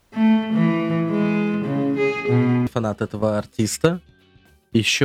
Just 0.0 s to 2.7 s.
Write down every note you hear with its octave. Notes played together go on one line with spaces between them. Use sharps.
A3
E3
G#3
C#3
G#4
B2